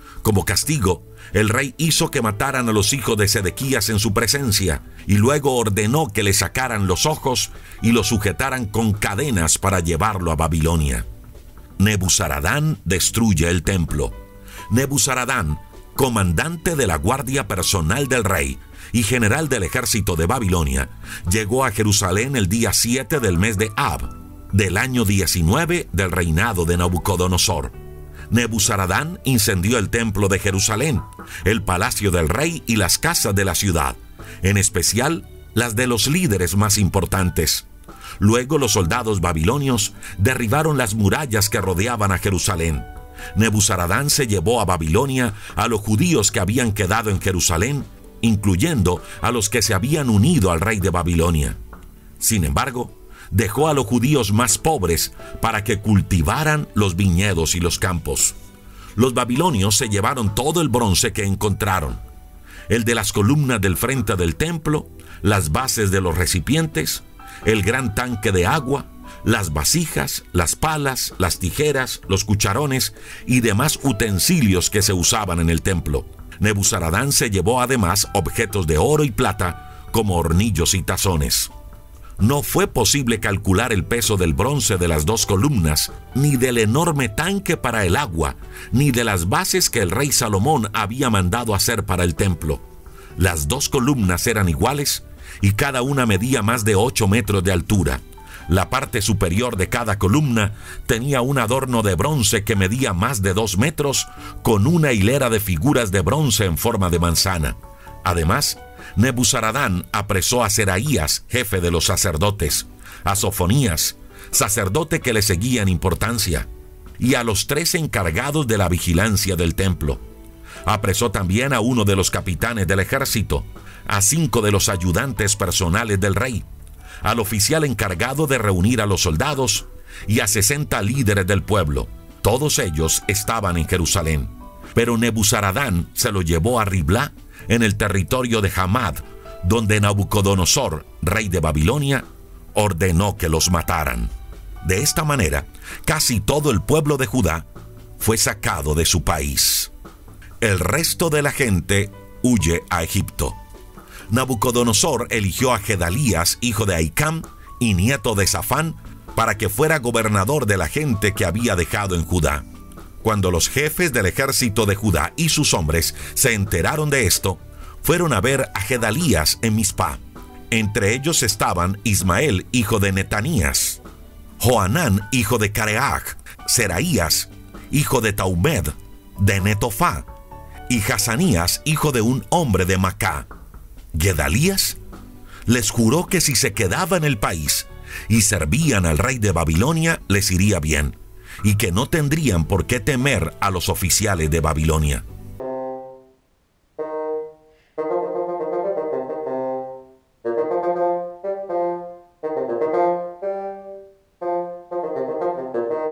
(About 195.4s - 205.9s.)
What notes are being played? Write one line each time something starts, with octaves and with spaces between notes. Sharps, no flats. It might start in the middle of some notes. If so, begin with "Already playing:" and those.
Already playing: C3
D#3
D#3
F3
D#3
F3
F3
D#3
F3
G3
D#3
C3
D#3
C3
A#2
D#3
F3
F3
F3
G3
F3
D#3
C3
A#2
D#3
F3
G3
F3
F3
D#3
C3
D#3
F3
C3
A#2
D#3